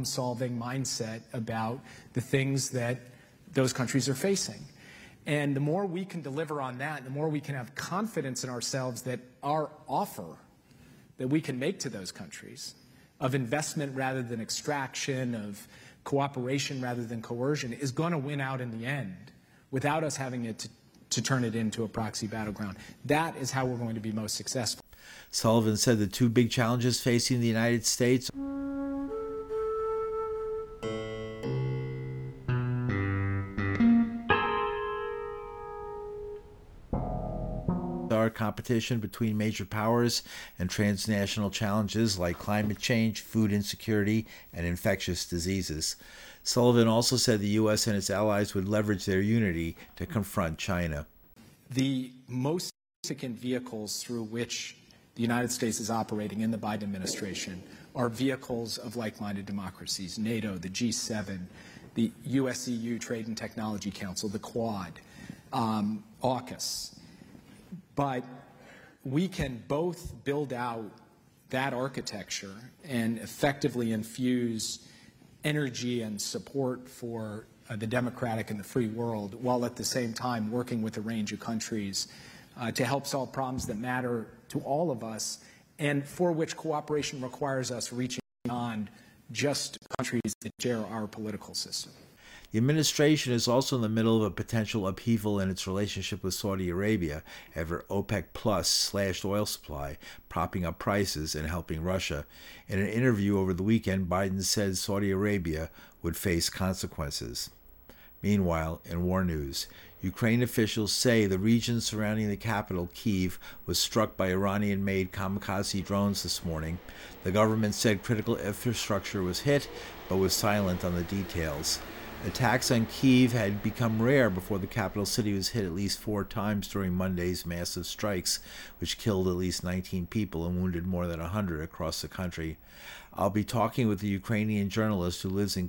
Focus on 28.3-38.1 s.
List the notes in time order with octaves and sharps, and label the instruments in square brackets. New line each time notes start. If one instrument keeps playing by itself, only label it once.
[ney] C#4
A4
A4
[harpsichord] A2
C2
[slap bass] B2
G2
G2
A#3
[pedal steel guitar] G#4 A#4 A5 C6 E6
[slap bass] E1 C2 A2
F3 F#3 B3